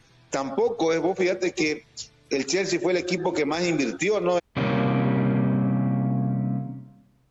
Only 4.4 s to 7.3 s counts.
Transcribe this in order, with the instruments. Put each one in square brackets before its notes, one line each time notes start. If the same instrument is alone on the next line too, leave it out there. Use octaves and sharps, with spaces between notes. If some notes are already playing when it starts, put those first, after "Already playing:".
[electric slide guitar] C3 D#3 G3 A#3 C#4